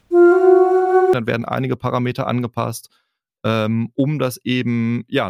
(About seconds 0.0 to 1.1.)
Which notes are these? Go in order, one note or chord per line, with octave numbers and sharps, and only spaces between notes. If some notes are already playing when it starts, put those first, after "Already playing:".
F4
F#4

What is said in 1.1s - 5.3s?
dann werden einige Parameter angepasst, ähm, um das eben ja